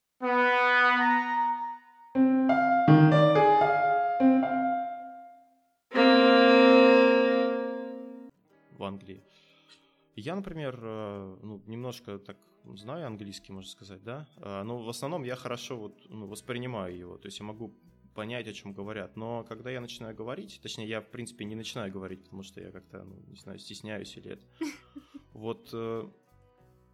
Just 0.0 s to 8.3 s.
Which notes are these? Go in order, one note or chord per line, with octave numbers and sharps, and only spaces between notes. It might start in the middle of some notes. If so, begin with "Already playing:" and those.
B3
A#5
C4
F5
D#3
D5
G#4
F5
C4
F5
A#3 C4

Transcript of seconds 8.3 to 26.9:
в Англии. Я, например, э, ну, немножко так знаю английский, можно сказать, да, э, но в основном я хорошо вот, ну, воспринимаю его, то есть я могу понять, о чем говорят. Но когда я начинаю говорить, точнее, я, в принципе, не начинаю говорить, потому что я как-то, ну, не знаю, стесняюсь или это. Вот э,